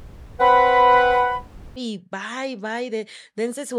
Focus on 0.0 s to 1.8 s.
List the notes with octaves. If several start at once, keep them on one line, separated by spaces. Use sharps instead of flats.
C4 B4 F#5 B5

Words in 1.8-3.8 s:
y bye, bye, de, dense su